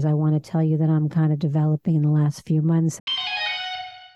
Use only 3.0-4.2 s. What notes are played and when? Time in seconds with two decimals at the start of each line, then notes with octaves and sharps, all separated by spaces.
3.08 C6
3.18 F#5
3.27 G#5
3.37 D#5
3.47 F#5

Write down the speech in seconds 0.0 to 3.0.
I want to tell you that I'm kind of developing in the last few months